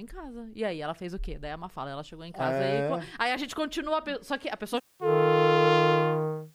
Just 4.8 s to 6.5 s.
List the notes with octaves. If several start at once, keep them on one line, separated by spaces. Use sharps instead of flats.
D#3 F4 A4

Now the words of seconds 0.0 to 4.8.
em casa". E aí ela fez o quê? Daí a Má fala: "Ela chegou em casa É. aí, aí a gente continua, a pe- só que a pessoa